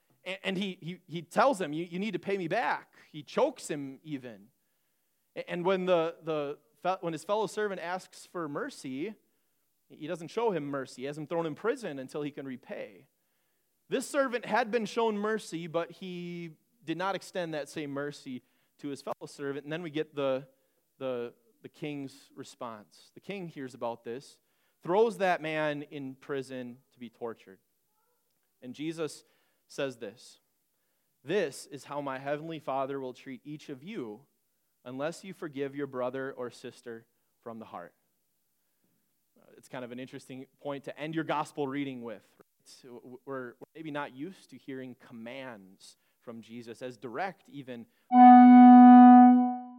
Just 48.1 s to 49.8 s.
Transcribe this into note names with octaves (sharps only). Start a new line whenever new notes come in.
B3 F#5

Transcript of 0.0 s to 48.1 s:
And he, he, he tells him, you, you need to pay me back. He chokes him even. And when, the, the, when his fellow servant asks for mercy, he doesn't show him mercy. He has him thrown in prison until he can repay. This servant had been shown mercy, but he did not extend that same mercy to his fellow servant. And then we get the, the, the king's response. The king hears about this, throws that man in prison to be tortured. And Jesus says this This is how my heavenly Father will treat each of you unless you forgive your brother or sister from the heart. It's kind of an interesting point to end your gospel reading with. Right? We're maybe not used to hearing commands from Jesus as direct, even